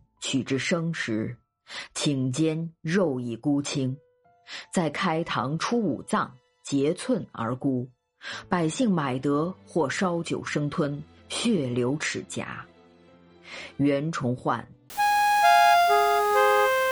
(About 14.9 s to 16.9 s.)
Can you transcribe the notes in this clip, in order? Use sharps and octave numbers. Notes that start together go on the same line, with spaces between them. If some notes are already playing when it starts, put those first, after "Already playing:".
G#5
F5
G#4
C5